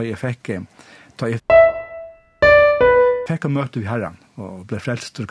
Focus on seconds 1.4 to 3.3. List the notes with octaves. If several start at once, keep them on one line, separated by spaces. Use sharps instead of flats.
E5
D5
B4